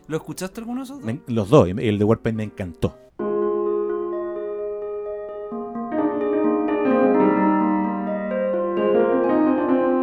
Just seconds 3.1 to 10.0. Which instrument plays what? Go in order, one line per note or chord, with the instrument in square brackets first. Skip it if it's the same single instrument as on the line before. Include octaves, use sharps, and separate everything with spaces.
[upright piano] G#3 [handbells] F4
[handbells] F4
G#4
F4
D#5
G#4
D#5
G#4
D#5
G#4
A#3
A#3
[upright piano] D#4
[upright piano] D4 [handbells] G#4
[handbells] G#4
[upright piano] D#4
[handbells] A#3
[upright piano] D4 [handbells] G#4
[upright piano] C4
[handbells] A#3
[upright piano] G#3
[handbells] D#4
[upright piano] G3
[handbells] D#4
A#3
A#3
D#5
C5
F4
[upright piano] G#3 [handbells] C5
[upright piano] A#3
[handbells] F4
[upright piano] C4
[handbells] G#5
[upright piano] D#4
[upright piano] C4 [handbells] F4
[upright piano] D4
[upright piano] C4 [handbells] F4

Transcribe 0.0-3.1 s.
¿Lo escuchaste alguno de esos dos? Me- los dos, y el de Warpaint me encantó.